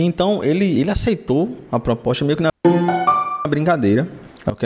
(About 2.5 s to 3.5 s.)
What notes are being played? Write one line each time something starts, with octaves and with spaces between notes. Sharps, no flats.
F3
F#5
D6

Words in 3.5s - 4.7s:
brincadeira, é o que